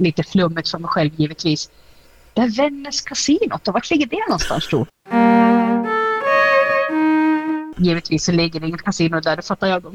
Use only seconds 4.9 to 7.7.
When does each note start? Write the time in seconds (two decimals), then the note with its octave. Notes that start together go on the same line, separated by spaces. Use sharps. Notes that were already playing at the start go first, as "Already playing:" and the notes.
5.10 G3 A#3
5.86 A4
6.24 C#5 D#5
6.91 D#4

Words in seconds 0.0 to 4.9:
lite flummigt för mig själv givetvis. Det är Vännäs kasinot och vart ligger det någonstans då?